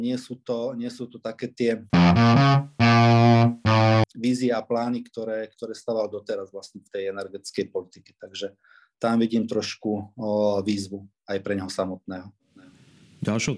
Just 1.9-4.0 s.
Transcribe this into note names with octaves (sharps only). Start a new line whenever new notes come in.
F2
A#2
C#3
A#2
A2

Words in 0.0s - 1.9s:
nie sú to, nie sú to také tie